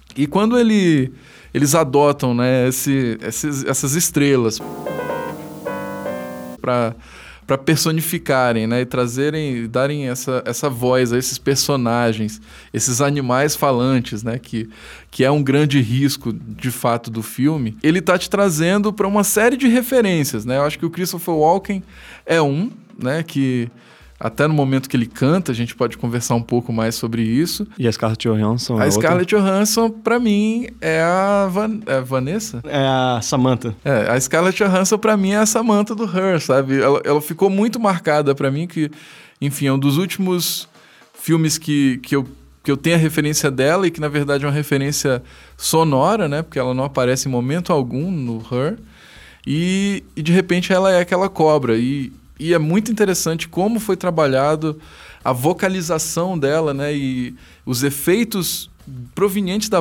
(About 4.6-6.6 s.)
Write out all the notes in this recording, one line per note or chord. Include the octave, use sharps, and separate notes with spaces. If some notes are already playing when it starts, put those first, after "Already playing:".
Already playing: D#2 D3 F3 G#3 B3
D#2 D3 F3 G#3 B3 C5
B4
A#4 C5
G1 G2 D#3
G1 G2 D#3 B4 C#5
E2 B2 F#3 C5 D5